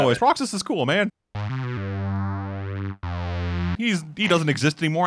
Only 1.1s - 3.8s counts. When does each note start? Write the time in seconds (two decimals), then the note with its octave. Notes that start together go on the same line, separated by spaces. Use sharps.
1.35 G#2
1.50 C3
1.63 B2
1.77 G2
3.03 F2